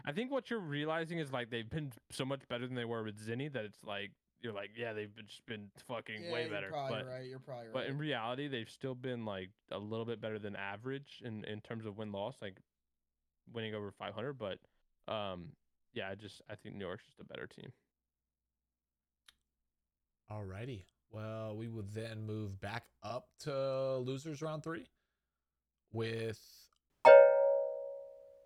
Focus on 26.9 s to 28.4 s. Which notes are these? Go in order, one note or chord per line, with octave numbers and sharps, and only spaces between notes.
B4 C#5 D#5 G5 A#5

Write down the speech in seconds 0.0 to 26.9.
I think what you're realizing is like they've been so much better than they were with Zinni that it's like you're like yeah they've been- just been fucking way better. You're probably but right. You're probably right. but in reality they've still been like a little bit better than average in in terms of win loss like winning over 500. But um yeah I just I think New York's just a better team. Alrighty. Well, we would then move back up to losers round three with